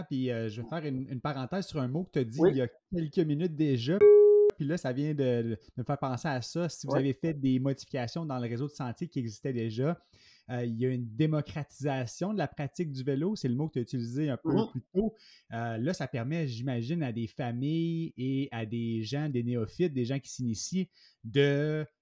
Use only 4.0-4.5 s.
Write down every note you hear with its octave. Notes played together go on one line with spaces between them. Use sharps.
G#4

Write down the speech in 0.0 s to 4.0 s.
Puis euh, je vais faire une, parenthèse sur un mot que tu as dit il y a quelques minutes déjà.